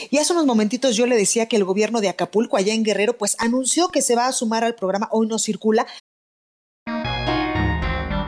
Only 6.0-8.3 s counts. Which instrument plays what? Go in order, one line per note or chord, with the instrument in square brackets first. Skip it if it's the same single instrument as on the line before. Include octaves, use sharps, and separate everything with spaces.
[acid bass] A#3 [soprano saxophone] D#4
[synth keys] A1 F#6 C7 [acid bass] B2 [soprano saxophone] G#5
[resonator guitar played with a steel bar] D#4 F4 F#4
[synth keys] D2 E3 G#3 [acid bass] G#2 [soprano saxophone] A#5
[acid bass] G#1 [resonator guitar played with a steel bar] F#3 [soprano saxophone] C4
[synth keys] D#3 [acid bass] G3 [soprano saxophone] D4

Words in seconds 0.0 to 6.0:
Y hace unos momentitos yo le decía que el gobierno de Acapulco, allá en Guerrero, pues anunció que se va a sumar al programa Hoy no circula,